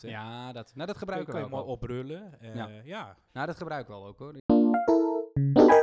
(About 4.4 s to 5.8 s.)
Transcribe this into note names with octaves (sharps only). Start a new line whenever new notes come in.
A#3 D4 F4
F5
E4 A4 A#4
C#3
B3 D4 D#4 F#4 G4 A4
A#4 D#5 G5 G#5 B5